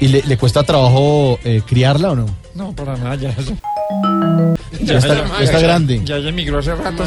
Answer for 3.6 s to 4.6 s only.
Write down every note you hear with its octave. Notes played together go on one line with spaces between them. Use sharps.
G#5
D#5
G3
E4
E3
B4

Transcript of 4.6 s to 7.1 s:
Ya está, ya está grande. Ya, ya emigró hace rato.